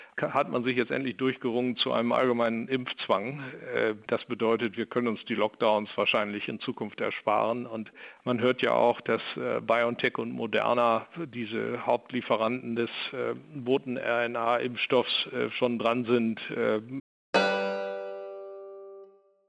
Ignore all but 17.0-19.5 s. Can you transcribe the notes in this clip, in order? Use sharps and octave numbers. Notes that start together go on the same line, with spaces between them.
G3 B4